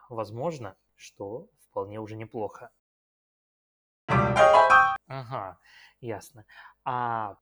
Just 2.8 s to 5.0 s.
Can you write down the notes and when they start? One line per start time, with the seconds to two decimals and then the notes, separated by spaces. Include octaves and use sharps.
4.09 E1 C#2 G3 D6
4.36 G#4 C#5 D#5 F5 G5
4.53 C5 E5 G#5 B5 C#6
4.70 G5 C#6 D#6 E6 G6 D#7